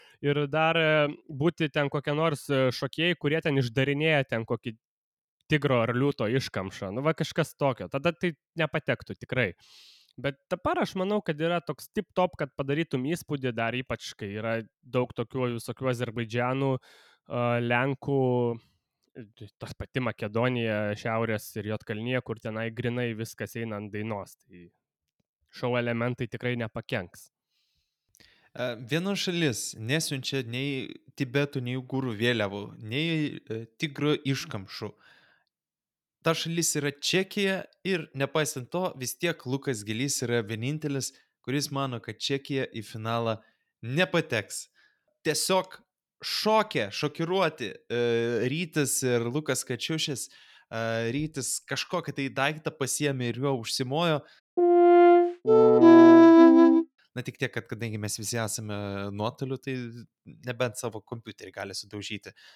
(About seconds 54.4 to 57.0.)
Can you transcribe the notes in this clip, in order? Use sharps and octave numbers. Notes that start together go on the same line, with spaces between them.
F4
B2 A4
E4
C4